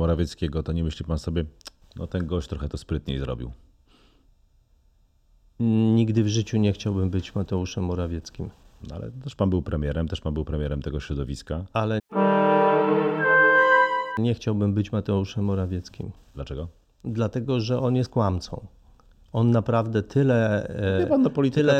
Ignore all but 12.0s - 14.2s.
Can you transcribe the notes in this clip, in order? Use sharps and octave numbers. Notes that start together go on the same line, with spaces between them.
D#3 G3 A4
C5 G6
B5